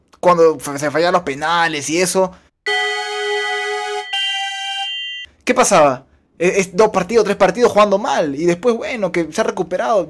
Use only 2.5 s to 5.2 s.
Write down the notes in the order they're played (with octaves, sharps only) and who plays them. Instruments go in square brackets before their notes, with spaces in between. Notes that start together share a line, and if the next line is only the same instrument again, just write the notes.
[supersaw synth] G#4 F#5 [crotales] B6 G7
[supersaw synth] G5 [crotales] F7 G7